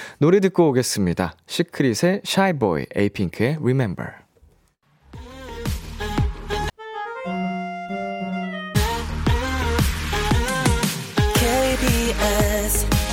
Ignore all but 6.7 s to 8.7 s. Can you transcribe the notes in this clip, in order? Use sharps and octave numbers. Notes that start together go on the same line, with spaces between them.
A4
G#4
A#4
C5
F#3 F5
G3 F5
F#3
F5
E5
D#5